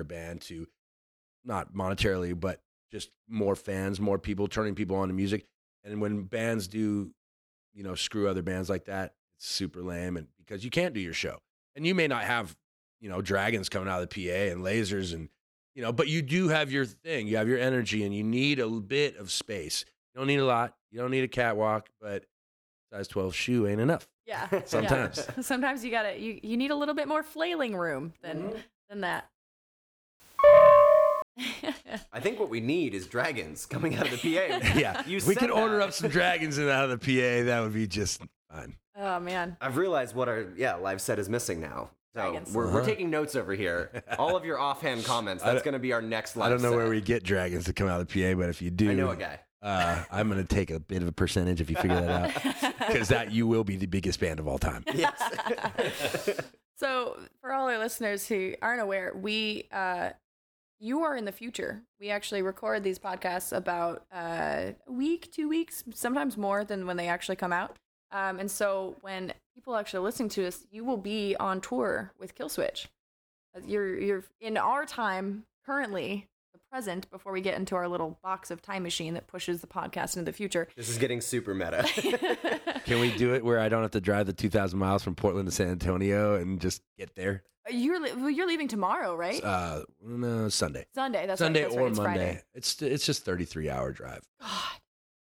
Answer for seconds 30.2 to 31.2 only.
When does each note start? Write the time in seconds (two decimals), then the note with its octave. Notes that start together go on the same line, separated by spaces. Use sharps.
30.39 C#6
30.44 D5
30.48 C6
30.53 D#5